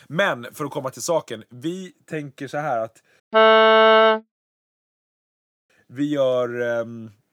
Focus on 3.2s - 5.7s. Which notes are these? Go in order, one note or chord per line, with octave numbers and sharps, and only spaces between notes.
A3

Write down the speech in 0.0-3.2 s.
Men för att komma till saken, vi tänker så här att